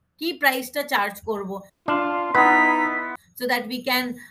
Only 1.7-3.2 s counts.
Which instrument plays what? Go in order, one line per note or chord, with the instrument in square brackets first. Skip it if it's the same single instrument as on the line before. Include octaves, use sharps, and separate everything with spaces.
[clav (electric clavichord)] D4 [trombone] F4 [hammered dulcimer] F5
[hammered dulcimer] B3 E4 C6 [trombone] D#4 [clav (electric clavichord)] B4 [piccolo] B6